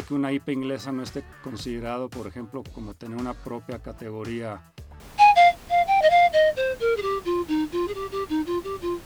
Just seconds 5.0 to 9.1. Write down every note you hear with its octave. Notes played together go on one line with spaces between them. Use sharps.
G#5
F5
F5
G5
D#5
F5
D#5
C5
A#4
G#4
G4
F4
D#4
F4
G#4
G4
G4
D#4
F4
G4
F4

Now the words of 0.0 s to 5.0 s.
que una IPA inglesa no esté considerado, por ejemplo, como tener una propia categoría